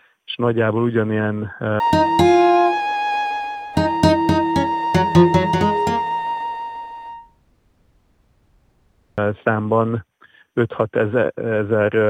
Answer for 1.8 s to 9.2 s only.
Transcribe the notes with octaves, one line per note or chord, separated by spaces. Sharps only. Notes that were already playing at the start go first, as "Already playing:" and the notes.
Already playing: A#5
D#4
F4 G#5
D#4 A#5
D#4
D#4
C#4
F#3
F3
F#3
F#3
G#3
A#3